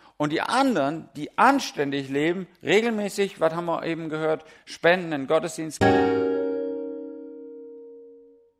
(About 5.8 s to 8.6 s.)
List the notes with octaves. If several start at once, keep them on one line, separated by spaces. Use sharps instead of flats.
C#4 D#4 F#4 G4 A#4 G5 G#6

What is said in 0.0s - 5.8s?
Und die anderen, die anständig leben, regelmäßig, was haben wir eben gehört, spenden, in Gottesdienst